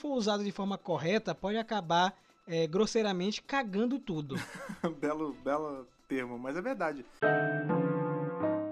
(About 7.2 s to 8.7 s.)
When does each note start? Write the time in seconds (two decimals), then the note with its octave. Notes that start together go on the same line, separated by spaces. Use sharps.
7.22 D3 D#3 C4 A4 D#5 E5 F#5 G6
7.69 F3 C#4 B4
8.40 G#2 D#4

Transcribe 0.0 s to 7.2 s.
for usado de forma correta, pode acabar é, grosseiramente cagando tudo. belo, belo termo, mas é verdade.